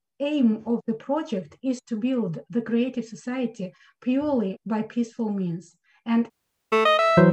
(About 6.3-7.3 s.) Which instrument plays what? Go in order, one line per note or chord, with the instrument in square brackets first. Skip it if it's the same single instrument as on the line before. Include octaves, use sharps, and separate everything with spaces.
[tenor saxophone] A3
D#5
E5
[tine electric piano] E3 F#3 C5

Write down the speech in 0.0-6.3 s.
aim of the project is to build the creative society purely by peaceful means and